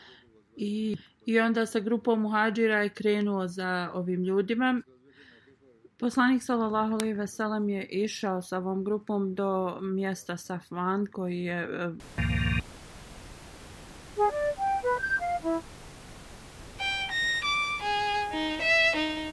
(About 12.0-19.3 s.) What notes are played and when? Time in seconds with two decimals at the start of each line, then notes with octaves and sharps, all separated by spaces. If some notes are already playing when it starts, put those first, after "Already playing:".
12.18 C#2 G2 A#2 D#3 F3 A#3
14.17 G#4
14.30 D5
14.59 G5
14.83 B4
15.00 G6
15.19 F5
15.43 E4
16.80 G5
17.12 A#6
17.44 D6
17.82 G#4
18.32 D#4
18.62 E5
18.96 D#4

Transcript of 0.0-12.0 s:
i, i onda sa grupom muhađira je krenuo za ovim ljudima. Poslanik sallallahu alejhi ve sellem je išao sa ovom grupom do mjesta Safvan koji je